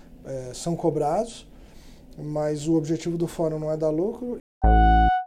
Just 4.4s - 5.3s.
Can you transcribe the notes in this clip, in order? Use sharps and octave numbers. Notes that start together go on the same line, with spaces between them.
A1 F#5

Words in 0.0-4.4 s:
é, são cobrados, mas o objetivo do fórum não é dar lucro.